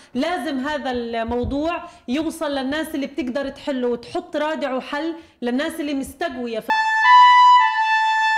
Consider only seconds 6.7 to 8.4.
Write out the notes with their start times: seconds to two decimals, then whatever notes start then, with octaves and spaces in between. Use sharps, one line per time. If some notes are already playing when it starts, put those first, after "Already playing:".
Already playing: A5
7.04 B5
7.60 A5